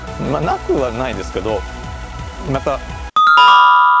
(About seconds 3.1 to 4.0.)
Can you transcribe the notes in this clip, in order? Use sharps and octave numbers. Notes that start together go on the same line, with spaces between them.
D#6
F6
B5
D6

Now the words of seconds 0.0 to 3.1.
まあ、なくはないですけどまた